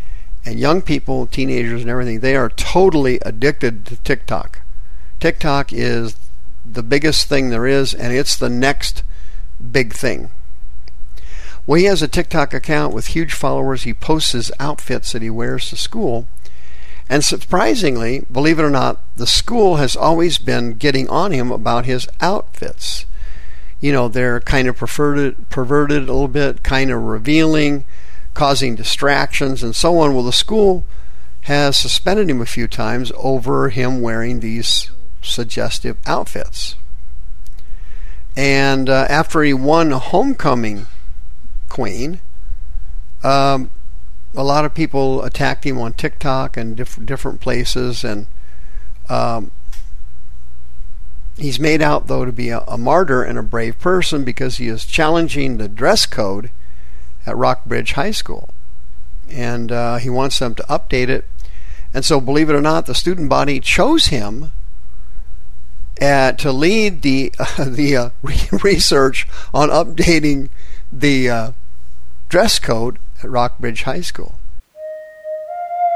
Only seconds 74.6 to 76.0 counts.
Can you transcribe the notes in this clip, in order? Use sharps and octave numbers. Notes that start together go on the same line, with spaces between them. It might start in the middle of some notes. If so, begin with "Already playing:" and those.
D#5
F5